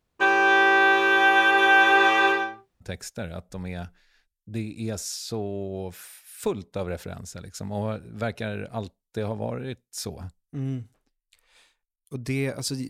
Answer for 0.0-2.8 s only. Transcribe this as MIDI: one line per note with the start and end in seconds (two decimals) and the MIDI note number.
0.20 2.55 45
0.20 2.55 67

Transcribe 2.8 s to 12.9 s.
texter. Att de är, det är så fullt av referenser liksom, och verkar alltid ha varit så. Mm. Och det, alltså,